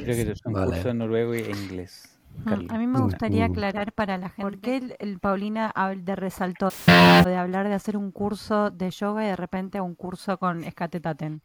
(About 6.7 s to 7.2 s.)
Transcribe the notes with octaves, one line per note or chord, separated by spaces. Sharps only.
F2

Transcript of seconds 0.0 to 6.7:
Creo que es un vale. en noruego y en inglés. A mí me gustaría aclarar para la gente por qué el, el Paulina de resaltó